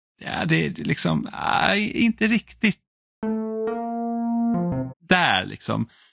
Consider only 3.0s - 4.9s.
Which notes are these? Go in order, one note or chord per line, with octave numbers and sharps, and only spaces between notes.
A3
A#3
F3
C3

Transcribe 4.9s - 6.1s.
där liksom.